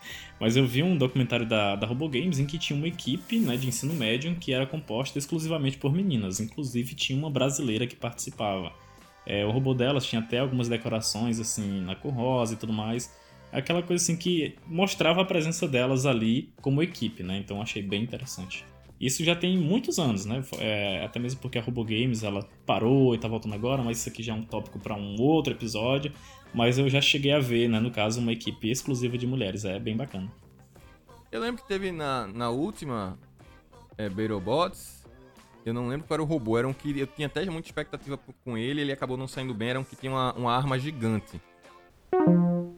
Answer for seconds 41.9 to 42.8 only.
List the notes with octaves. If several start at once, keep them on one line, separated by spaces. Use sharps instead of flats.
F#4
D#4
F3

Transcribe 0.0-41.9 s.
Mas eu vi um documentário da, da RoboGames em que tinha uma equipe né, de ensino médio que era composta exclusivamente por meninas. Inclusive tinha uma brasileira que participava. É, o robô delas tinha até algumas decorações assim na cor rosa e tudo mais. Aquela coisa assim que mostrava a presença delas ali como equipe, né? Então achei bem interessante. Isso já tem muitos anos, né? É, até mesmo porque a RoboGames ela parou e tá voltando agora, mas isso aqui já é um tópico para um outro episódio. Mas eu já cheguei a ver, né, no caso, uma equipe exclusiva de mulheres. É bem bacana. Eu lembro que teve na, na última é, Battlebots, eu não lembro qual era o robô, era um que eu tinha até muita expectativa com ele, ele acabou não saindo bem, era um que tinha uma, uma arma gigante.